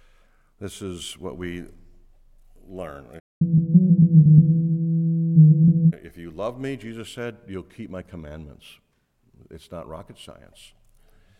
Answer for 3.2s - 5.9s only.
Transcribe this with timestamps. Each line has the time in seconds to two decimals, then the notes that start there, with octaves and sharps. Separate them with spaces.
3.41 E3
3.57 E3
3.74 F#3
3.90 E3
4.02 E3
4.14 D#3
4.25 D#3
4.38 E3
5.36 D#3
5.51 E3
5.68 E3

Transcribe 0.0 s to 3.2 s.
This is what we learn.